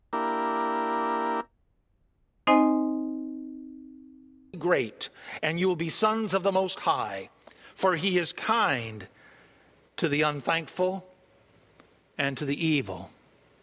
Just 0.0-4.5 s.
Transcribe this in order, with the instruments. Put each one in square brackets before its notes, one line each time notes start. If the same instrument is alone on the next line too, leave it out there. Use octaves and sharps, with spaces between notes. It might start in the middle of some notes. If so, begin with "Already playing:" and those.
[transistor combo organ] A#3 D4 E4 G4 A#4
[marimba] C4 D#4 C5 D#5 G#5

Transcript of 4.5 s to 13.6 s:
great, and you will be sons of the Most High, for he is kind to the unthankful and to the evil.